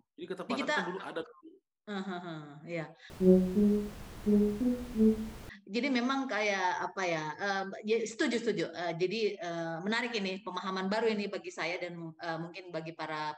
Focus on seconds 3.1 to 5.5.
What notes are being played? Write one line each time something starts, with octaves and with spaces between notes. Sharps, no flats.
F#3
G#3
G#3
B3
A3